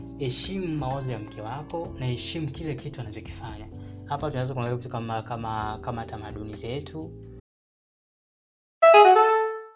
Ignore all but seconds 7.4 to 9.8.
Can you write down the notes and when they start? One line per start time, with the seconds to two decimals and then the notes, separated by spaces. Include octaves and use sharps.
8.83 E5
8.94 G#4
9.05 F#4
9.16 A4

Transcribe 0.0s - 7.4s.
heshimu mawazo ya mke wako na heshimu kile kitu anachokifanya. Hapa tunaweza kuangalia vitu kama kama kama tamaduni zetu